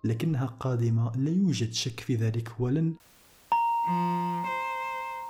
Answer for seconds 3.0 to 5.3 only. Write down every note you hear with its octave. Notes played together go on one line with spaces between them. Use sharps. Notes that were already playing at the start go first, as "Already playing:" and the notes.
A#5
F3
C5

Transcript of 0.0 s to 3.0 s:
لكنها قادمة. لا يوجد شك في ذلك ولن